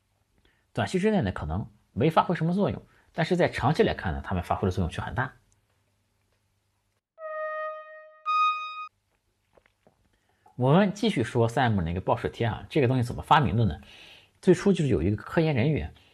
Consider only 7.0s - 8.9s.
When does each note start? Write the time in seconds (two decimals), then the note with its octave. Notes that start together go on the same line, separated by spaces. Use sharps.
7.20 D#5
8.27 D#6